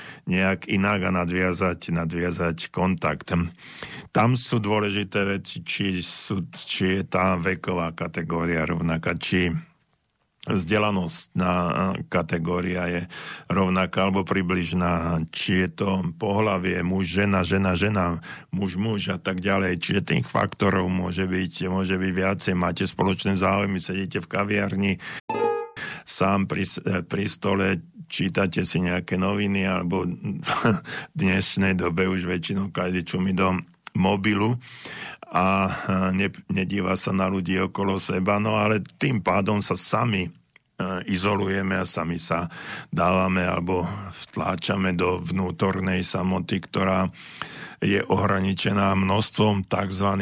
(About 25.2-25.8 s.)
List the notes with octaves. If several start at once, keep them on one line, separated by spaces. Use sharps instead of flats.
G#4 A#4 G#5 A5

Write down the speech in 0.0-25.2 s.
nejak inak a nadviazať, nadviazať kontakt. Tam sú dôležité veci, či, sú, či je tá veková kategória rovnaká, či vzdelanosť kategória je rovnaká alebo približná, či je to pohlavie muž, žena, žena, žena, muž, muž a tak ďalej. Čiže tých faktorov môže byť, môže byť viacej. Máte spoločné záujmy, sedíte v kaviarni,